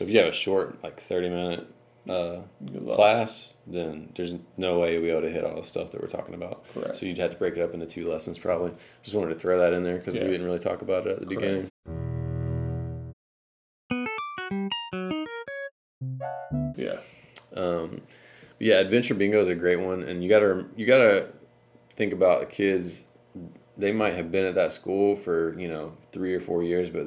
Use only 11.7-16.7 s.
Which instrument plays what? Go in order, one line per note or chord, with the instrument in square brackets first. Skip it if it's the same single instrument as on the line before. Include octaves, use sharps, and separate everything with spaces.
[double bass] E2 B2
[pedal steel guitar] B3
A4
D6
F#4
G3
A#5
F#3
D#4
A#4
C#5
[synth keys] C3
C#5 D#5 F5 F#5 A5 F#6
D2 D3 B3 E5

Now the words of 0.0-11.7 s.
So if you have a short, like 30 minute uh, class, then there's no way you'll be able to hit all the stuff that we're talking about. Correct. So you'd have to break it up into two lessons probably. Just wanted to throw that in there because Yeah. we didn't really talk about it at the beginning.